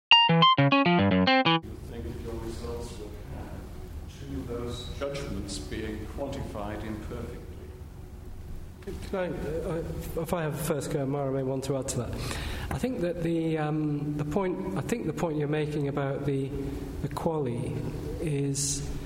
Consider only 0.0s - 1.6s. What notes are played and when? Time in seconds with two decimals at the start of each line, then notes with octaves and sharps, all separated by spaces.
0.12 A#5
0.29 E3
0.42 C6
0.58 C#3
0.72 C#4
0.86 F3
0.99 G2
1.11 F#2
1.27 C4
1.46 E3